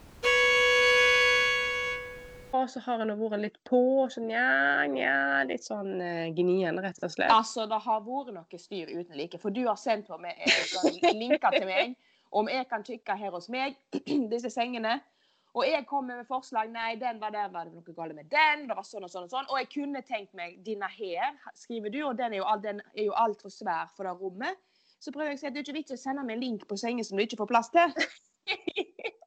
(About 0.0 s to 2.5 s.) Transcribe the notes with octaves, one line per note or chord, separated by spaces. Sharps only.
B4 C#5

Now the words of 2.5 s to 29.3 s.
Og så har en vært litt på. og Så nja, nja. Litt sånn eh, gnien, rett og slett. Altså, det har vært noe styr uten like. For du har sendt på meg eh, sånn linker til meg om jeg kan kikke her hos meg, disse sengene. Og jeg kommer med forslag. Nei, den var der, var det noe galt med den? Det var sånn og sånn og sånn. Og jeg kunne tenkt meg denne her, skriver du, og den er jo, all- den er jo altfor svær for det rommet. Så prøver jeg å si at det er ikke vits å sende meg en link på sengen som du ikke får plass til.